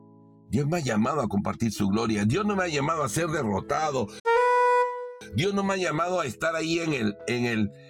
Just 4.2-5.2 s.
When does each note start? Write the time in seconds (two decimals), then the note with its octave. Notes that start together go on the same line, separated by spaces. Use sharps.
4.26 A#4
4.35 B4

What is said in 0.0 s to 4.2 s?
Dios me ha llamado a compartir su gloria. Dios no me ha llamado a ser derrotado.